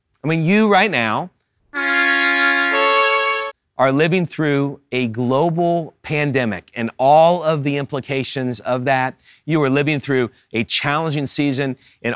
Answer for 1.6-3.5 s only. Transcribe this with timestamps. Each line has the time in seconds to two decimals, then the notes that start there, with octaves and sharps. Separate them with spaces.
1.75 C#4 F4
2.72 A4 C#5